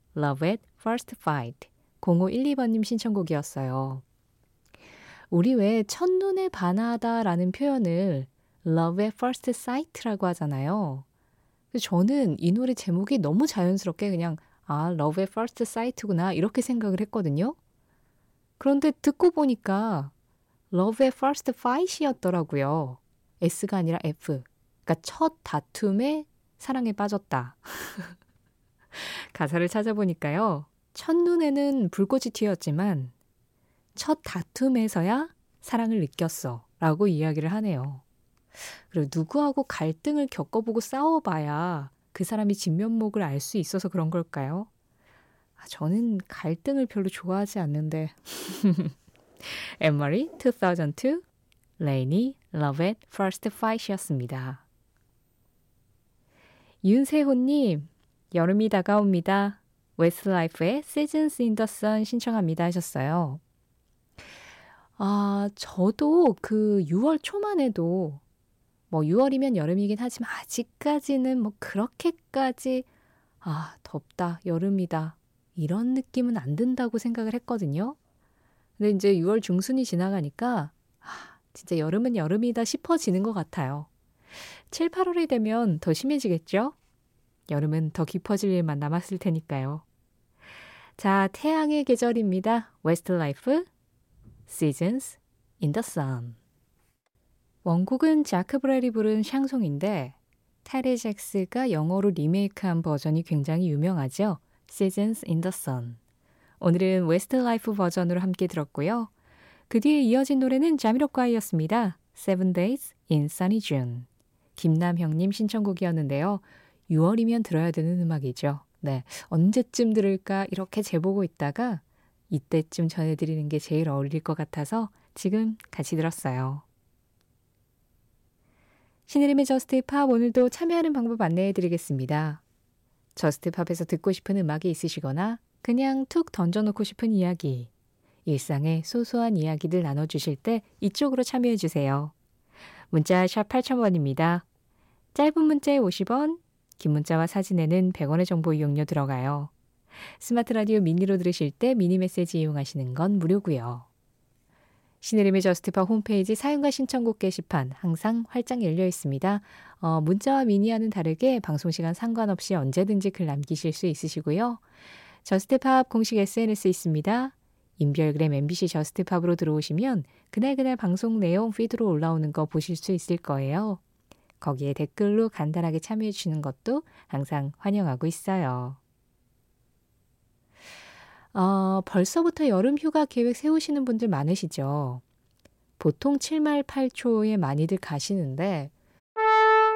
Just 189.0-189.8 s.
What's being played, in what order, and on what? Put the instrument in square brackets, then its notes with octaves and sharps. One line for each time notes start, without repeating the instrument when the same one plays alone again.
[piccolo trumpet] A4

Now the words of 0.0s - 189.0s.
Love at First Fight 0512번님 신청곡이었어요. 우리 왜 첫눈에 반하다라는 표현을 Love at First Sight라고 하잖아요. 저는 이 노래 제목이 너무 자연스럽게 그냥 아, Love at First Sight구나 이렇게 생각을 했거든요. 그런데 듣고 보니까 Love at First Fight이었더라고요. S가 아니라 F. 그러니까 첫 다툼에 사랑에 빠졌다. 가사를 찾아보니까요. 첫눈에는 불꽃이 튀었지만 첫 다툼에서야 사랑을 느꼈어. 라고 이야기를 하네요. 그리고 누구하고 갈등을 겪어보고 싸워봐야 그 사람이 진면목을 알 수 있어서 그런 걸까요? 아, 저는 갈등을 별로 좋아하지 않는데. 엠머리 2002, 레이니 Love at First Fight이었습니다. 윤세호님, 여름이 다가옵니다. 웨스트라이프의 Seasons in the Sun 신청합니다 하셨어요. 아, 저도 그 6월 초만 해도 뭐 6월이면 여름이긴 하지만 아직까지는 뭐 그렇게까지 아, 덥다, 여름이다. 이런 느낌은 안 든다고 생각을 했거든요. 근데 이제 6월 중순이 지나가니까 아, 진짜 여름은 여름이다 싶어지는 것 같아요. 7, 8월이 되면 더 심해지겠죠? 여름은 더 깊어질 일만 남았을 테니까요. 자, 태양의 계절입니다. 웨스트 라이프 Seasons in the Sun 원곡은 자크 브렐이 부른 샹송인데 테리 잭스가 영어로 리메이크한 버전이 굉장히 유명하죠. Seasons in the Sun. 오늘은 웨스트 라이프 버전으로 함께 들었고요. 그 뒤에 이어진 노래는 자미로콰이였습니다. Seven Days in Sunny June. 김남형님 신청곡이었는데요. 6월이면 들어야 되는 음악이죠. 네. 언제쯤 들을까 이렇게 재보고 있다가 이때쯤 전해드리는 게 제일 어울릴 것 같아서 지금 같이 들었어요. 신혜림의 Just Pop 오늘도 참여하는 방법 안내해 드리겠습니다. Just Pop에서 듣고 싶은 음악이 있으시거나 그냥 툭 던져놓고 싶은 이야기, 일상의 소소한 이야기들 나눠주실 때 이쪽으로 참여해 주세요. 문자 샵 8000번입니다. 짧은 문자에 50원, 긴 문자와 사진에는 100원의 정보 이용료 들어가요. 스마트 라디오 미니로 들으실 때 미니 메시지 이용하시는 건 무료고요. 신혜림의 Just Pop 홈페이지 사연과 신청곡 게시판 항상 활짝 열려 있습니다. 어, 문자와 미니와는 다르게 방송 시간 상관없이 언제든지 글 남기실 수 있으시고요. Just Pop 공식 SNS 있습니다. 인별그램 MBC Just Pop으로 들어오시면 그날그날 방송 내용 피드로 올라오는 거 보실 수 있을 거예요. 거기에 댓글로 간단하게 참여해 주시는 것도 항상 환영하고 있어요. 어, 벌써부터 여름 휴가 계획 세우시는 분들 많으시죠? 보통 7말 8초에 많이들 가시는데,